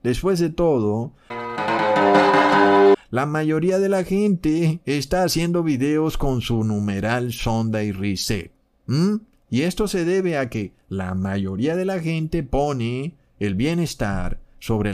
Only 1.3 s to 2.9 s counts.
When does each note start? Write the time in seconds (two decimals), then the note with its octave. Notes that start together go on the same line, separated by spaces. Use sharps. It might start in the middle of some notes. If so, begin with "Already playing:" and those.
Already playing: A#2
1.58 G#2
1.68 A2
1.79 G#2
1.96 G2
2.15 F#2
2.33 F#2
2.52 G2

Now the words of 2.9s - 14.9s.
la mayoría de la gente está haciendo videos con su numeral sonda y reset. Y esto se debe a que la mayoría de la gente pone el bienestar sobre